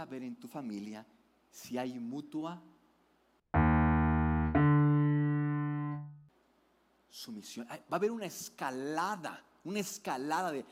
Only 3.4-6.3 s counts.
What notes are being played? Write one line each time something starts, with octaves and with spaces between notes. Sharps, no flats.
D#2
D3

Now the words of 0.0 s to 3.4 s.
haber en tu familia si hay mutua